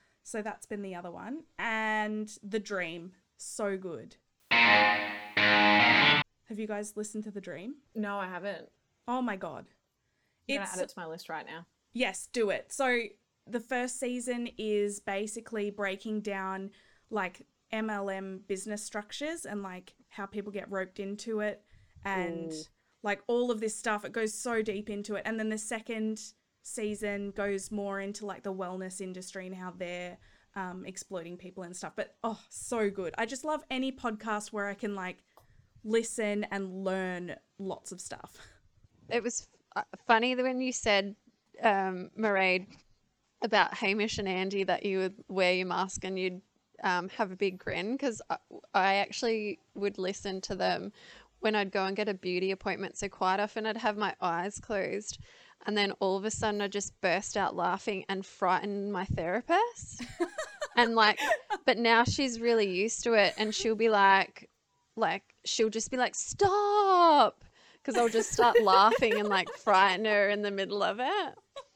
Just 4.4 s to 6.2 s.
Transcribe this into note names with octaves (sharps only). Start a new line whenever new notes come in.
A#2
G#2
G#2
A#2
F#2
D3